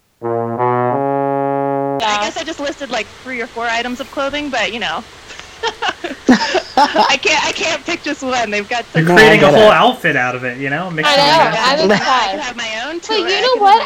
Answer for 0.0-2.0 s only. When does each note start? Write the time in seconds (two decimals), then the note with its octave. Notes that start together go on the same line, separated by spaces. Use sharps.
0.22 A#2
0.57 B2
0.92 C#3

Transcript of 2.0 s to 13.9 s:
Yeah. I guess I just listed like three or four items of clothing, but you know, I can't. I can't pick just one. They've got You're some. No, creating a whole it. outfit out of it, you know? Mixing I know. I'm I have my own But you know could what?